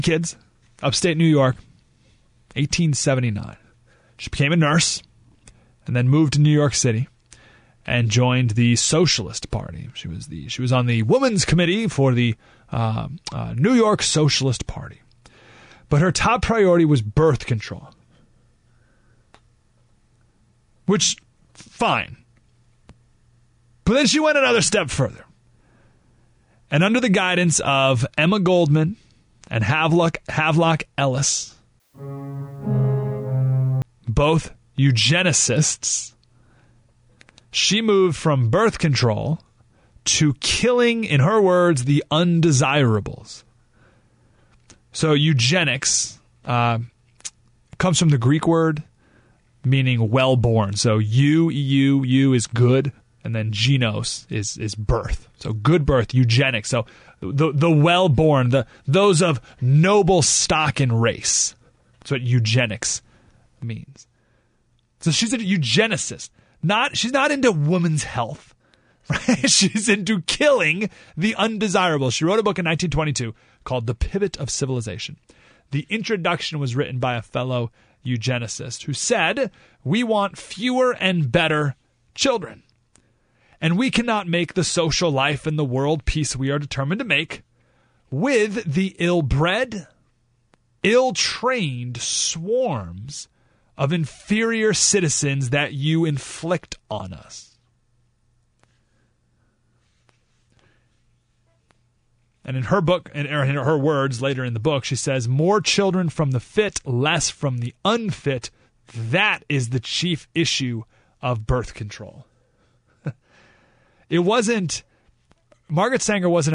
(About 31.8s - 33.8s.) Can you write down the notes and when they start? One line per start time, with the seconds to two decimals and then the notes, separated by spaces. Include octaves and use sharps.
31.95 C#3
32.62 C3 G#3
33.19 C3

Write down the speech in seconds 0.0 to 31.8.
kids, upstate New York, 1879. She became a nurse and then moved to New York City and joined the Socialist Party. She was the she was on the Women's Committee for the uh, uh, New York Socialist Party, but her top priority was birth control, which fine. But then she went another step further, and under the guidance of Emma Goldman and Havelock Havelock Ellis,